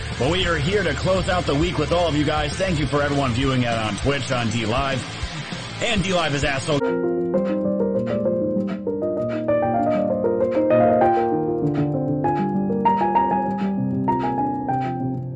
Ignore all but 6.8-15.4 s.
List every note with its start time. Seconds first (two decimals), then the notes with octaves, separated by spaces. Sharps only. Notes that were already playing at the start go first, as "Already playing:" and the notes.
Already playing: C4 A#4
6.88 F3
7.03 F4
7.17 F3
7.34 G3 C5
7.49 D#4
7.64 G3 D5
7.80 G3 A#4
7.95 A#2 C5
8.10 G#3 D5
8.25 F3 C5
8.41 D#4
8.56 G3
8.71 G3
8.87 D4 A#4
9.02 F4 D#5
9.17 A#2 D#5
9.33 D#4
9.48 D#4 D5
9.62 A#2 G5
9.74 D4 F5
9.86 D#5
9.94 G3 D5
10.09 D4 C5
10.24 F4 A#4
10.40 A#3 C5
10.55 D#4 C5
10.70 A#2 D#5
10.80 F5
10.85 A#3 D#5
11.01 F4 G5
11.17 A#3
11.32 D#3
11.48 F4
11.62 D3
11.78 D3
11.94 C4
12.08 D3
12.24 F4 G#5
12.39 G3
12.54 G3
12.70 A#3
12.85 G3 A#5
13.00 F4 G#5
13.15 C4 A#5
13.31 G3 G#5
13.47 G3
13.61 G3
13.77 C3
13.92 C3
14.08 F4 A#5
14.23 A#3 G#5
14.38 D4 G#5
14.54 D4
14.68 C3 G5
14.84 F3
15.00 C3
15.15 C3